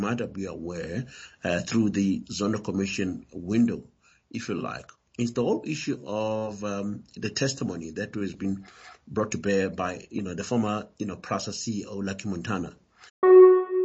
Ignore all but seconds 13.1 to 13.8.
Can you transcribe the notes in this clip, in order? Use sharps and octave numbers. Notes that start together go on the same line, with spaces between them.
F#4